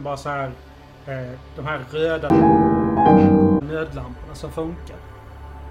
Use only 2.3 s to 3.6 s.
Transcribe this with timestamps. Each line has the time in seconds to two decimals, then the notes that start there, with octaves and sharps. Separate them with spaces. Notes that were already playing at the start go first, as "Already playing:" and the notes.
Already playing: F1 D#2 C#3 E3 G5
2.41 G#5
2.97 G#5
3.05 G1 F#2 D#3 G5